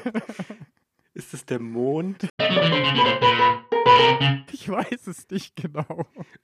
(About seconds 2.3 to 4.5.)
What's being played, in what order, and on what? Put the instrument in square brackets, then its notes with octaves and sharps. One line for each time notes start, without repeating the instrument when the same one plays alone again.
[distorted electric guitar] A3 [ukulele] D#5
[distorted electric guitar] F#3
[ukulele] D5
[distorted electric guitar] E3
[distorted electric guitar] D3 [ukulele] C5
[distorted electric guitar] C#3
B2
[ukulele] B4
[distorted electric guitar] A#2 [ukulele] C5
[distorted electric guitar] A#2 [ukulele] B4
[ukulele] B4
A#4
[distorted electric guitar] A#2 [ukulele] B4
[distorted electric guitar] B2 [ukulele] A#4
[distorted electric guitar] C3
C#3